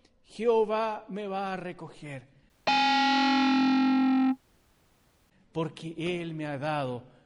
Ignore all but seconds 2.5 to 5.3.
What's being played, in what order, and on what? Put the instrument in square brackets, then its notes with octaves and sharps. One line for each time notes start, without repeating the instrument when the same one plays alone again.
[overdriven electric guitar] C4 G#5